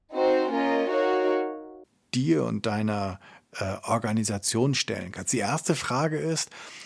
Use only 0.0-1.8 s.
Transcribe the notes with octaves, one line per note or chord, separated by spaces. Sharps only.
C4 D#4 F#4 C5
A#3 C#4 F4 A#4 D#5
D#4 F#4 A#4 C#5 F5